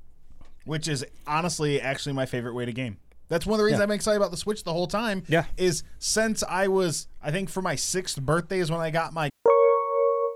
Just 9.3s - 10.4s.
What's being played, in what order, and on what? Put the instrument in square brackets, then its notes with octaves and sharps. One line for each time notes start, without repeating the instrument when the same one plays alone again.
[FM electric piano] A#4 C#5 C#6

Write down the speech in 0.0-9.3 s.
which is honestly actually my favorite way to game. That's one of the reasons Yeah. I'm excited about the Switch the whole time. Yeah. Is since I was, I think for my sixth birthday is when I got my